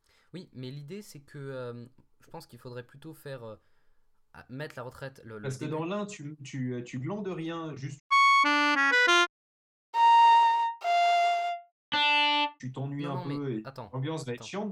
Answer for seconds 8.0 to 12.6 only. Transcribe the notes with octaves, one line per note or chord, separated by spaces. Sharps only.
C#6
D4
C#4
B4
F4
A#5
F5
D4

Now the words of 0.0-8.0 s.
Oui, mais l'idée c'est que je pense qu'il faudrait plutôt faire mettre la retraite le, le Parce que dans l'un, tu, tu, tu glandes rien, juste